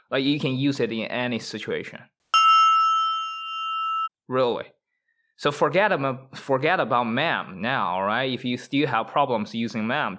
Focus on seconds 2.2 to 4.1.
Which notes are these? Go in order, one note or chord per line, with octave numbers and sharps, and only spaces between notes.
E6 F7